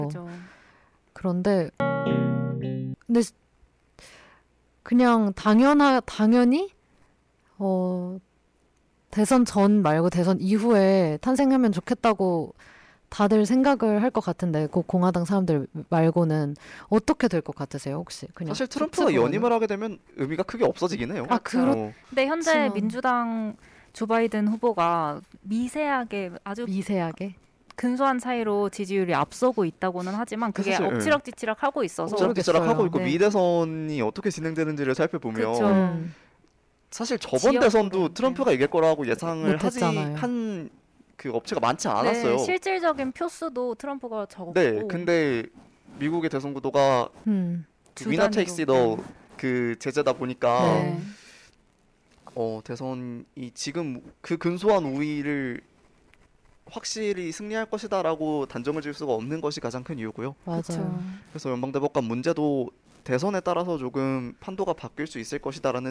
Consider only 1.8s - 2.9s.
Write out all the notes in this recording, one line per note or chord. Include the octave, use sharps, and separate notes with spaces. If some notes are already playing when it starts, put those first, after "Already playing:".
Already playing: C3 E3 G3 A#3 C#4
C3 E3 G3 A#3
C3 G3 C4